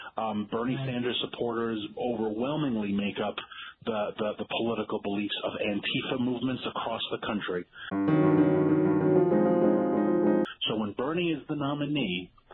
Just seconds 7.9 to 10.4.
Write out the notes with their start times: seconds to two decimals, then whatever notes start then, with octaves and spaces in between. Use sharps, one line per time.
7.91 G2
8.08 D#3 F#3
8.23 G2
8.38 D#3 F#3
8.54 G2
8.69 D#3 F#3
8.85 G2
9.00 D#3 F#3
9.16 F3
9.31 G#3 C4 D#4
9.45 F3
9.61 G#3 C4 D#4
9.77 F3
9.93 G#3 C4 D#4
10.08 F3
10.23 G#3 C4 D#4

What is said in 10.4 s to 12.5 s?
So when Bernie is the nominee,